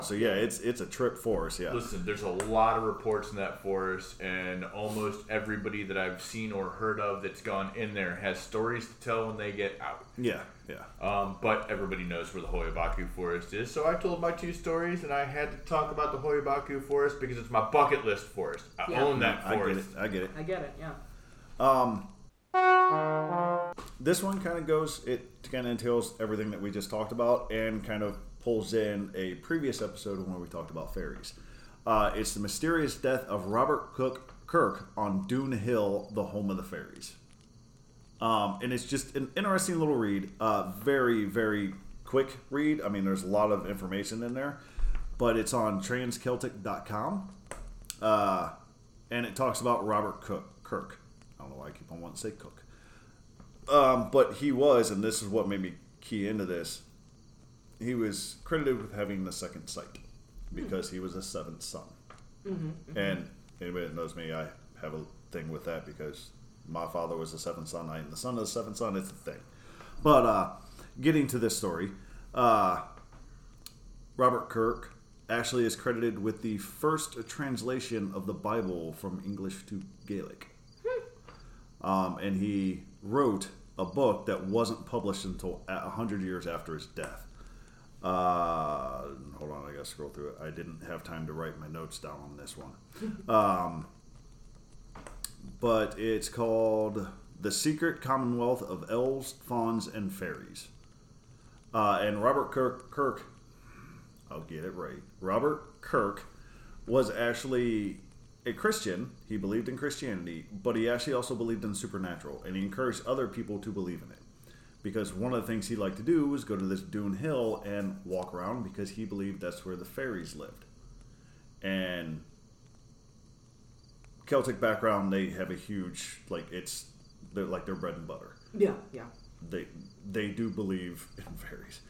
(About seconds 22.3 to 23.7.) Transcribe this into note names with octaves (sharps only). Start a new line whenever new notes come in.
F#4
D#3
F3